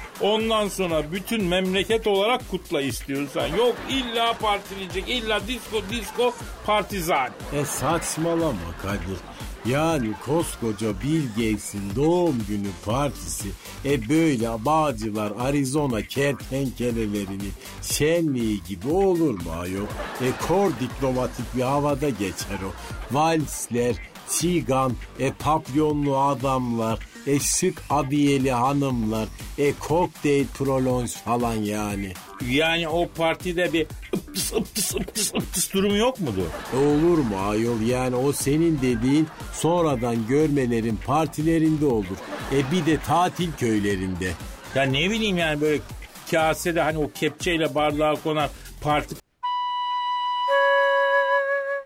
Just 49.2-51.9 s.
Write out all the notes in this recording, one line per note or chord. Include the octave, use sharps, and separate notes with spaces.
B5
C#5